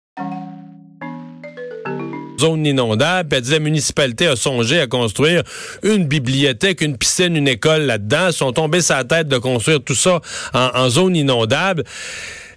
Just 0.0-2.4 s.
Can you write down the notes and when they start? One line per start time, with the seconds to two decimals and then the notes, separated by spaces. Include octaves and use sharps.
0.17 E3 G3 C#4 F#5
0.32 F#5
1.01 E3 B3 D4
1.44 D5
1.57 B4
1.71 A4
1.85 D3 F#3 B3 G4
2.00 E4
2.13 D4